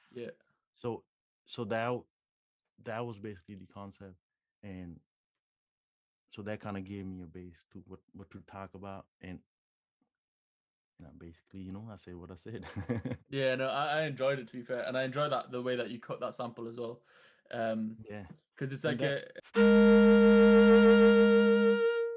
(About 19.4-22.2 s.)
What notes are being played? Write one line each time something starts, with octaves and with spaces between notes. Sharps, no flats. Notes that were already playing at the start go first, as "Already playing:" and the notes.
G#3 A#4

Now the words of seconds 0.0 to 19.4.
Yeah, so so that that was basically the concept and so that kind of gave me a base to what what to talk about and and I basically you know i said what i said yeah. No, I, I enjoyed it to be fair, and I enjoy that the way that you cut that sample as well. Um, yeah because it's like a